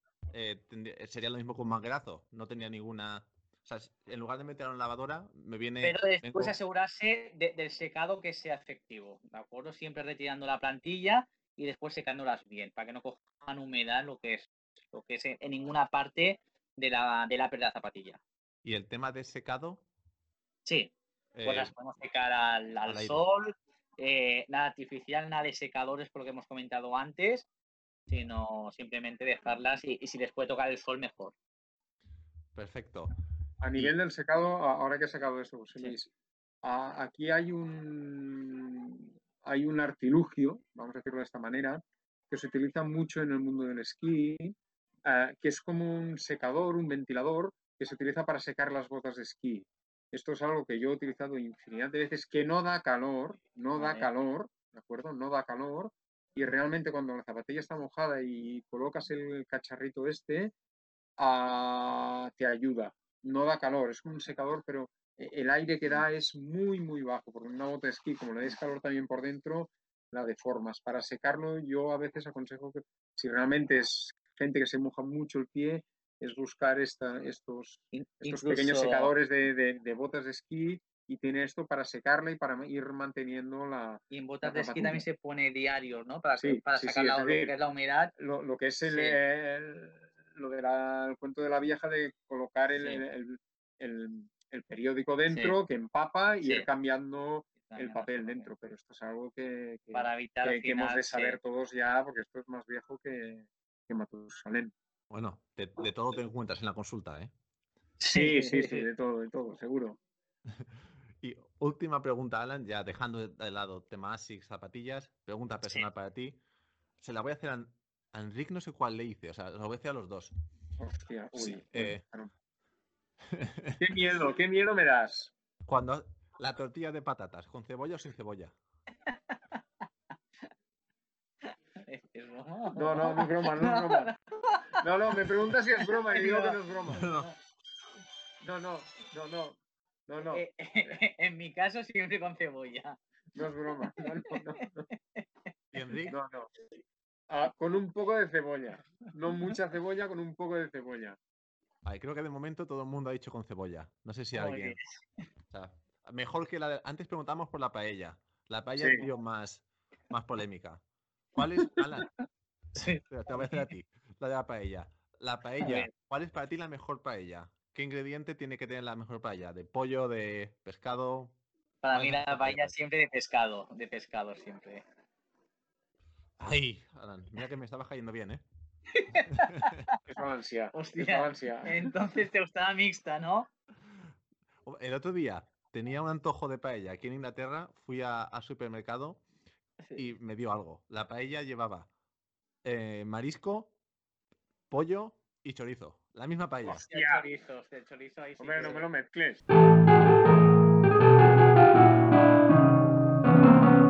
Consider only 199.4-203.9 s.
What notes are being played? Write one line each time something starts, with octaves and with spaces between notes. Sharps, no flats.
A2 E3 G4 A4
F#4 G#4
G#4
G4 A4
A2 E3 G#4 A#4
G4
G#4
B2 G4 A4
F#4 G#4
F#4 G#4
F4 G4
A#2 E4 F#4
D4 E4
C3 D#3 C#4 D#4
C3 E3 B3 C#4
B3
A#3 C4
B3 C#4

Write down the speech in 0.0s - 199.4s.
eh, tendría- sería lo mismo un manguerazo. No tenía ninguna. O sea, en lugar de meterla en la lavadora, me viene. Pero después vengo- asegurarse de- del secado que sea efectivo, ¿de acuerdo? Siempre retirando la plantilla y después secándolas bien, para que no cojan humedad lo que es, lo que es en, en ninguna parte de la, de la zapatilla. Y el tema de secado. Sí, pues eh, las podemos secar al, al al aire. Eh, nada artificial, nada de secadores, por lo que hemos comentado antes, sino simplemente dejarlas y, y si les puede tocar el sol, mejor. perfecto. A nivel del secado, ahora que he sacado eso, José Sí. A- aquí hay un, hay un artilugio, vamos a decirlo de esta manera, que se utiliza mucho en el mundo del esquí, eh, que es como un secador, un ventilador, que se utiliza para secar las botas de esquí. Esto es algo que yo he utilizado infinidad de veces, que no da calor, no da calor, ¿de acuerdo? No da calor. Y realmente cuando la zapatilla está mojada y colocas el cacharrito este, ah, te ayuda. No da calor, es un secador, pero eh, el aire que da es muy, muy bajo, porque una bota de esquí, como le des calor también por dentro, la deformas. Para secarlo, yo a veces aconsejo que si realmente es gente que se moja mucho el pie, es buscar esta, estos, estos pequeños secadores de, de, botas de esquí y tiene esto para secarla y para ir manteniendo la. Y en botas de esquí también se pone diario, ¿no? Para, para sacar la, lo que es la humedad. Lo, que es el, lo del cuento de la vieja de colocar el, el periódico dentro que empapa y ir cambiando el papel dentro, pero esto es algo que, Para evitar que, hemos de saber todos ya, porque esto es más viejo que, que Matusalén. Bueno, de, todo te encuentras en la consulta, ¿eh? Sí, sí, sí, de todo, de todo, seguro. y última pregunta, Alan, ya dejando de lado tema ASICS, zapatillas, pregunta personal para ti. Se la voy a hacer a, Enrique, no sé cuál le hice, o sea, lo voy a hacer a los dos. Hostia, uy. Eh, qué miedo, qué miedo me das. Cuando la tortilla de patatas, ¿con cebolla o sin cebolla? No, no, no es broma, no es broma. No, no, me preguntas si es broma y digo que no es broma. No, no, no, no. No, no. Eh, en mi caso siempre con cebolla. No es broma. No, no, no. ¿Y Enrique? No, no. Ah, con un poco de cebolla. No mucha cebolla, con un poco de cebolla. Ay, creo que de momento todo el mundo ha dicho con cebolla. No sé si alguien. O sea, mejor que la de... Antes preguntamos por la paella. La paella es más, más polémica. ¿Cuál es, Alan? Sí. Te voy a hacer a ti. La de la paella. La paella. ¿Cuál es para ti la mejor paella? ¿Qué ingrediente tiene que tener la mejor paella? ¿De pollo, de pescado? Para mí la paella siempre de pescado. De pescado siempre. Ay, Alan, mira que me estaba cayendo bien, ¿eh? es Valencia. Hostia. Entonces te gustaba mixta, ¿no? El otro día tenía un antojo de paella aquí en Inglaterra, fui al supermercado y me dio algo. La paella llevaba eh, marisco, pollo y chorizo. La misma paella. Hostia, chorizo, chorizo ahí Hombre, no me lo mezcles.